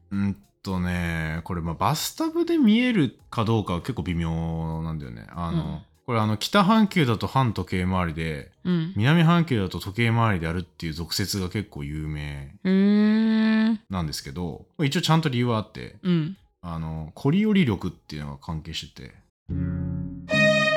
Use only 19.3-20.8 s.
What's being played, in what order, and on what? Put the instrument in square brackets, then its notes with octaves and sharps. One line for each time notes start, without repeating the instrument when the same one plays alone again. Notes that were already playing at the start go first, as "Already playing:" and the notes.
[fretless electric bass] F1 F2 C#3
[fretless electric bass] D3 G#3 C#4 [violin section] D#5